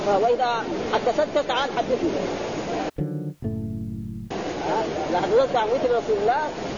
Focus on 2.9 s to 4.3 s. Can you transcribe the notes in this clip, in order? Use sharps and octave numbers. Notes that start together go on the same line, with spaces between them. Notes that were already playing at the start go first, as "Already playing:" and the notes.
D3 D#3 F3 F#3
F#1 F#2 A2 A3